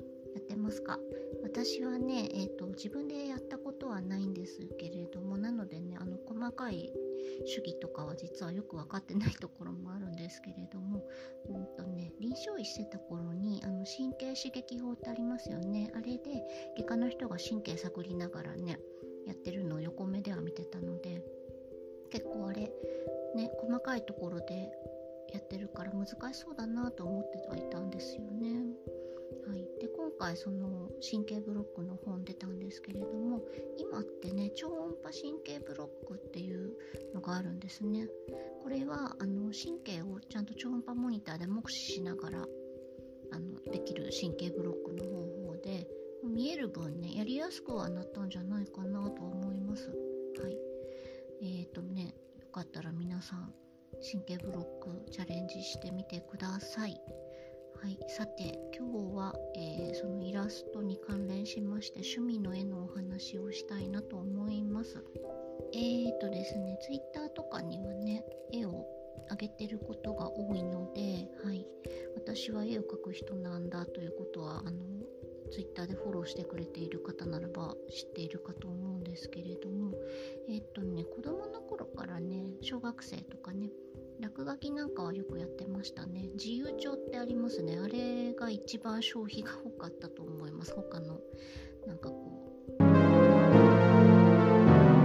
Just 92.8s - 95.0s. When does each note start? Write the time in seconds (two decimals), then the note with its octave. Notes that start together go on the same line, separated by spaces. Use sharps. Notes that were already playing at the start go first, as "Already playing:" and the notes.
Already playing: G2 E3 G#3 C#4
92.94 C5
93.51 A2 F3 A3 A#4
93.80 A#4
94.38 A4
94.65 F2 C3 D#3 G3 B3 F#4